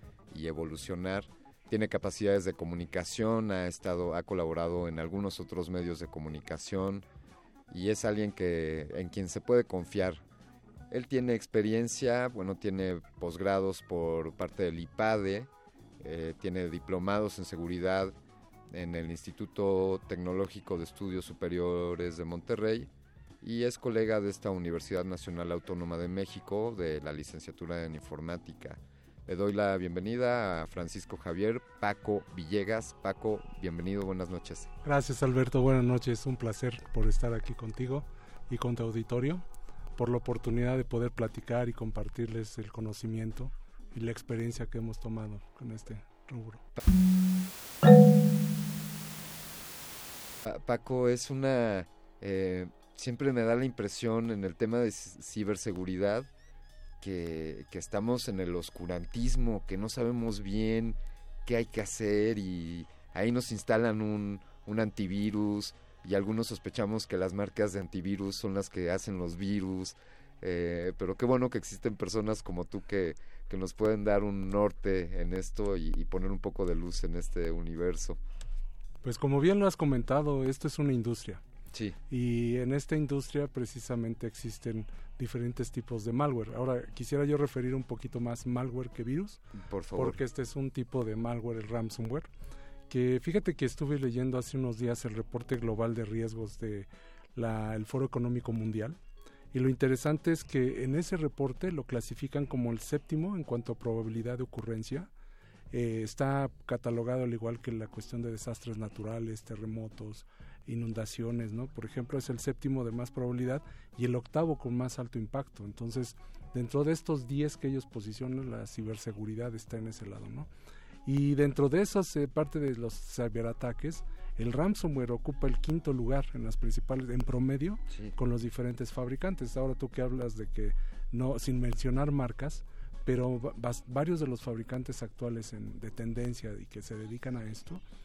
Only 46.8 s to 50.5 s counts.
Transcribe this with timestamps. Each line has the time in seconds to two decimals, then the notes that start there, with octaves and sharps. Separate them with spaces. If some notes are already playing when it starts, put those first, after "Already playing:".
46.87 F#3
47.83 D#3 G3 G#3 B4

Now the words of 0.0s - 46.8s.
y evolucionar tiene capacidades de comunicación, ha estado, ha colaborado en algunos otros medios de comunicación y es alguien que en quien se puede confiar. Él tiene experiencia, bueno, tiene posgrados por parte del IPADE, eh, tiene diplomados en seguridad en el Instituto Tecnológico de Estudios Superiores de Monterrey y es colega de esta Universidad Nacional Autónoma de México de la licenciatura en informática. Le doy la bienvenida a Francisco Javier Paco Villegas. Paco, bienvenido, buenas noches. Gracias Alberto, buenas noches. Un placer por estar aquí contigo y con tu auditorio, por la oportunidad de poder platicar y compartirles el conocimiento y la experiencia que hemos tomado con este rubro.